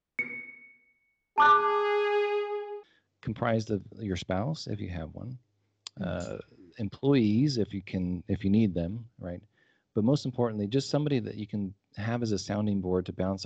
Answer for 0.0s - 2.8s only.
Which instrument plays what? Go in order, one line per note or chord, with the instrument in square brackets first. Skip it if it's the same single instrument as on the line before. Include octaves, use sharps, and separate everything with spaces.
[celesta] C#7
[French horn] G#4 [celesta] A5 D6 F#6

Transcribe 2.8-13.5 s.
comprised of your spouse if you have one uh, employees if you can if you need them right? But most importantly just somebody that you can have as a sounding board to bounce